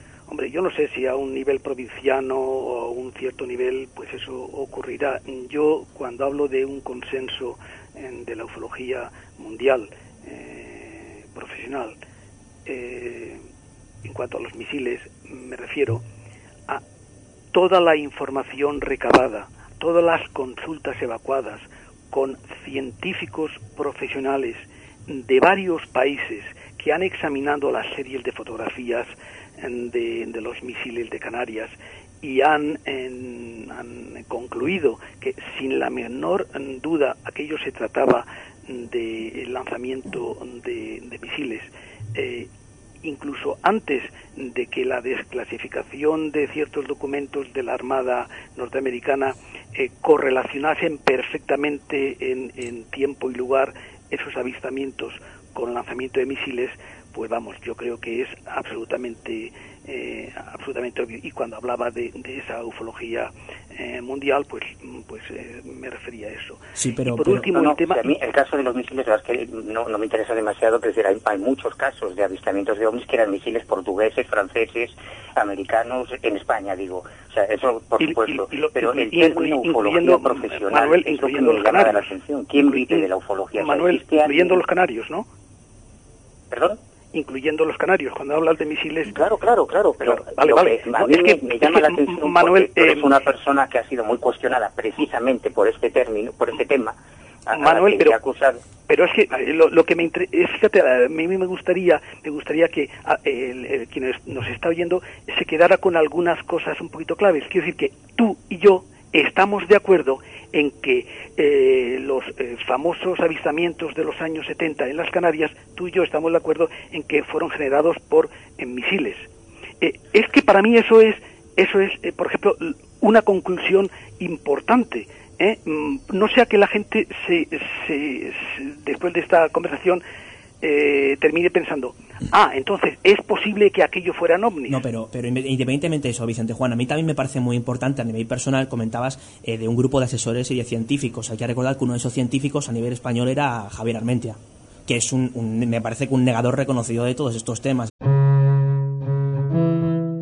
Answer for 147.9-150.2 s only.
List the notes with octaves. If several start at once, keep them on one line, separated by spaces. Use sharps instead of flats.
C#3
C#3
E3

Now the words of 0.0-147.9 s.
Hombre, yo no sé si a un nivel provinciano o a un cierto nivel, pues eso ocurrirá. Yo, cuando hablo de un consenso en- de la ufología mundial profesional, eh, en cuanto a los misiles, me refiero a toda la información recabada, todas las consultas evacuadas con científicos profesionales de varios países que han examinado las series de fotografías en, de, los misiles de Canarias y han, han concluido que sin la menor mm, duda aquello se trataba de lanzamiento de, de misiles eh, incluso antes de que la desclasificación de ciertos documentos de la Armada norteamericana eh, correlacionasen perfectamente en, en tiempo y lugar esos avistamientos con lanzamiento de misiles, pues vamos, yo creo que es absolutamente eh, absolutamente obvio. Y cuando hablaba de, de esa ufología eh, mundial, pues pues eh, me refería a eso. Sí, pero, Y por pero- último, No, el tema... si a mí el caso de los misiles, la verdad es que no, no me interesa demasiado, pero es decir, hay, hay muchos casos de avistamientos de ovnis que eran misiles portugueses, franceses, americanos, en España, digo. O sea, eso por Y- supuesto. y- y lo- pero el término ufología profesional Manuel, es lo que me llama la atención. ¿Quién vive de la ufología? O sea, Manuel, ¿existe alguien- incluyendo los canarios, ¿no? ¿Perdón? Incluyendo los canarios, cuando hablas de misiles... Claro, claro, claro, pero vale, vale. que a No, mí es me, que- me es llama la atención Manuel, porque tú eres eh, una persona que ha sido muy cuestionada precisamente por este término, por este tema. a- Manuel, pero-. Pero es que eh, lo, lo que me inter- es, fíjate, a mí me gustaría, me gustaría que a- el, el- quien es- nos está oyendo se quedara con algunas cosas un poquito claves. Quiero decir que tú y yo estamos de acuerdo en que eh, los eh, famosos avistamientos de los años 70 en las Canarias, tú y yo estamos de acuerdo en que fueron generados por misiles. Eh, es que para mí eso es, eso es, por ejemplo, una conclusión importante. Mm, No sea que la gente se- se- después de esta conversación eh, termine pensando, ah, entonces es posible que aquello fueran ovnis. No, pero, pero inde- independientemente de eso, Vicente Juan, a mí también me parece muy importante a nivel personal, comentabas eh, de un grupo de asesores y de científicos. Hay que recordar que uno de esos científicos a nivel español era Javier Armentia que es un, un- me parece que un negador reconocido de todos estos temas.